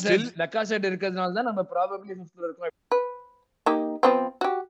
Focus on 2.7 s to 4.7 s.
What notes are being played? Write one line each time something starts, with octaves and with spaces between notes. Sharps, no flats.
B4
A#3 D#4 G4
F3 B3 C4
F#4 G4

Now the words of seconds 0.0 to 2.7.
லக்காசெட் இருக்கிறதுனால தான் நம்ம ப்ராபபிலி ஃபிஃப்த்ல இருக்கோம்.